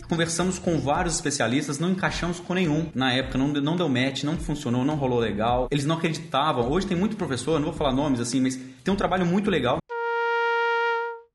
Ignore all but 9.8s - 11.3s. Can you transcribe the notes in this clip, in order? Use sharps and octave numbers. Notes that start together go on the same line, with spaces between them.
A#4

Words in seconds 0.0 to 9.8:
Conversamos com vários especialistas, não encaixamos com nenhum. Na época não, não deu match, não funcionou, não rolou legal. Eles não acreditavam. Hoje tem muito professor, não vou falar nomes assim, mas tem um trabalho muito legal.